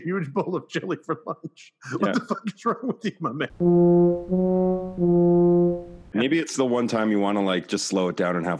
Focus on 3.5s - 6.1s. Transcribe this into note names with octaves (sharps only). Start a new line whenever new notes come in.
F3
F#3
F3